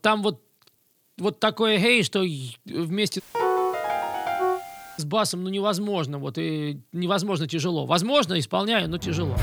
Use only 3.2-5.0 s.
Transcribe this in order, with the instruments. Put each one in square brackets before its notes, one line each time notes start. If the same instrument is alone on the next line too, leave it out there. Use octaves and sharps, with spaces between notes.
[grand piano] A#4
[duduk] F#4 [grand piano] A4 B4
[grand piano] A4 B4
D#5 F5
G#5
F5 G5
G#5 A#5
F#5 G#5
F5 G5
[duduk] F#4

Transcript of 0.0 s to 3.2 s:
там вот вот такое гей, что вместе